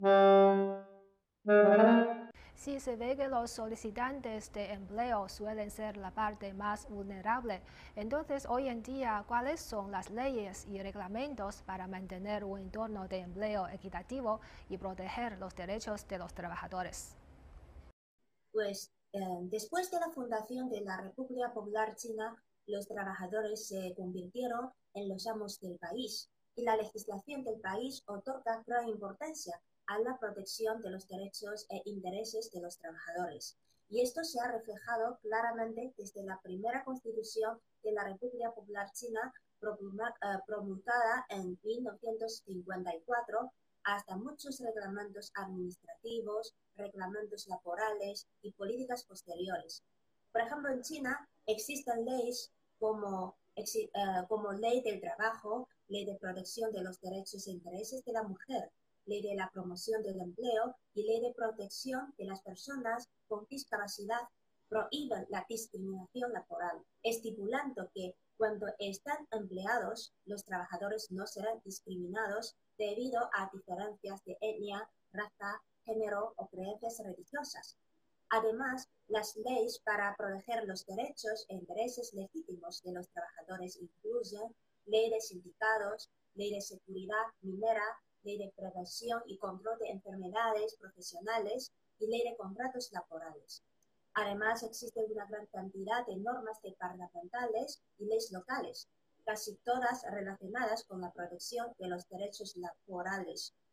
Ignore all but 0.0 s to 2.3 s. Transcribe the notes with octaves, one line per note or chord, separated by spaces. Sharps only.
G3
G#3
G3
G#3
A3
A#3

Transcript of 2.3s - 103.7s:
Si se ve que los solicitantes de empleo suelen ser la parte más vulnerable, entonces hoy en día, ¿cuáles son las leyes y reglamentos para mantener un entorno de empleo equitativo y proteger los derechos de los trabajadores? Pues eh, después de la fundación de la República Popular China, los trabajadores se convirtieron en los amos del país y la legislación del país otorga gran importancia a la protección de los derechos e intereses de los trabajadores. Y esto se ha reflejado claramente desde la primera constitución de la República Popular China eh, promulgada en 1954 hasta muchos reglamentos administrativos, reglamentos laborales y políticas posteriores. Por ejemplo, en China existen leyes como, eh, como ley del trabajo, ley de protección de los derechos e intereses de la mujer, ley de la promoción del empleo y ley de protección de las personas con discapacidad prohíben la discriminación laboral, estipulando que cuando están empleados, los trabajadores no serán discriminados debido a diferencias de etnia, raza, género o creencias religiosas. Además, las leyes para proteger los derechos e intereses legítimos de los trabajadores incluyen ley de sindicatos, ley de seguridad minera, ley de prevención y control de enfermedades profesionales y ley de contratos laborales. Además, existe una gran cantidad de normas departamentales y leyes locales, casi todas relacionadas con la protección de los derechos laborales,